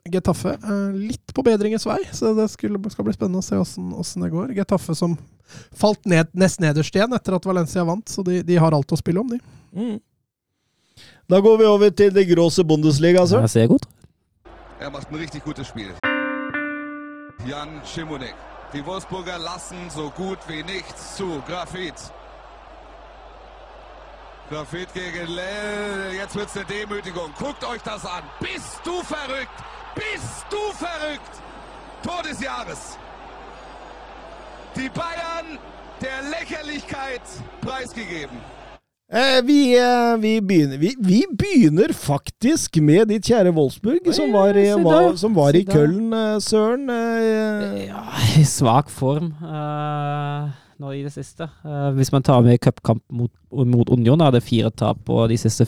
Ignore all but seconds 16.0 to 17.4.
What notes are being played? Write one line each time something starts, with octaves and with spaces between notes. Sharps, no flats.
C4 D4 A#5
D4